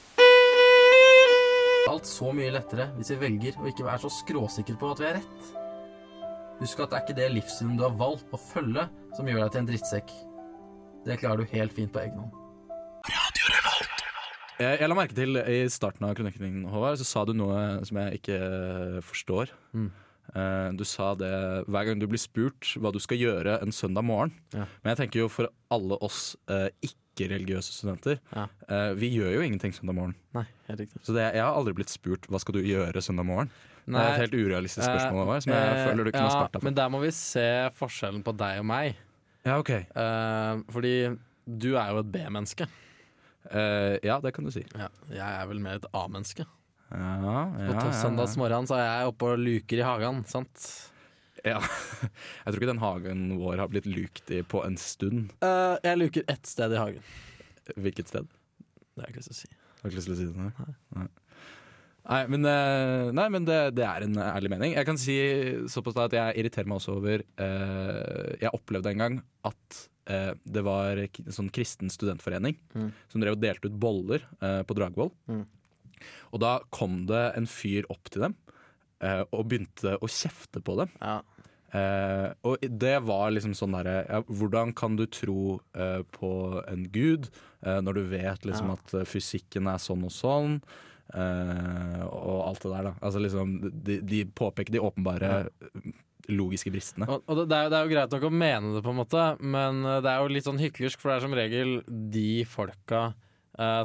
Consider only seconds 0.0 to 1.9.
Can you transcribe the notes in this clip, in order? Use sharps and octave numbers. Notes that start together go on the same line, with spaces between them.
B4
B4
C5
B4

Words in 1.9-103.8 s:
alt så mye lettere hvis vi velger å ikke være så skråsikre på at vi er rett? Husk at det er ikke det livssynet du har valgt å følge, som gjør deg til en drittsekk. Det klarer du helt fint på egen hånd. Jeg, jeg la merke til i starten av kronikken din, Håvard, så sa du noe som jeg ikke forstår. Mm. Eh, du sa det hver gang du blir spurt hva du skal gjøre en søndag morgen. Ja. Men jeg tenker jo for alle oss eh, ikke-religiøse studenter, Ja. eh, vi gjør jo ingenting søndag morgen. Nei, helt riktig. Så det, jeg har aldri blitt spurt hva skal du gjøre søndag morgen. Det Nei, er et helt urealistisk spørsmål, Håvard, som jeg føler du kunne ja, spart deg for. Men der må vi se forskjellen på deg og meg. Ja, ok. Eh, fordi du er jo et B-menneske. Eh, ja, det kan du si. Ja, jeg er vel mer et A-menneske. Ja, På ja, ja, søndagsmorgenen så er jeg oppe og luker i hagen, sant? ja. Jeg tror ikke den hagen vår har blitt lukt i på en stund. Eh, jeg luker ett sted i hagen. Hvilket sted? Det har jeg ikke lyst til å si. Har ikke lyst til å si det Nei. Nei. Nei, men, eh, nei, men det, det er en ærlig mening. Jeg kan si såpass at jeg irriterer meg også over eh, Jeg opplevde en gang at eh, det var en sånn kristen studentforening Mm. som drev og delte ut boller eh, på Dragvoll. Mm. Og da kom det en fyr opp til dem eh, og begynte å kjefte på dem. Ja. Eh, og det var liksom sånn derre ja, Hvordan kan du tro eh, på en gud eh, når du vet liksom Ja. at eh, fysikken er sånn og sånn? eh, og alt det der, da. Altså liksom De, de påpeker de åpenbare logiske bristene. Og, og det, er, jo- det er jo greit nok å mene det, på en måte, men det er jo litt sånn hyklersk, for det er som regel de folka eh,